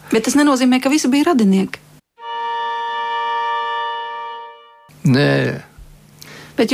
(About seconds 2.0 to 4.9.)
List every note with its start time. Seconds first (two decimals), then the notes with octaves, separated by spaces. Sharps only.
2.22 A#4 D5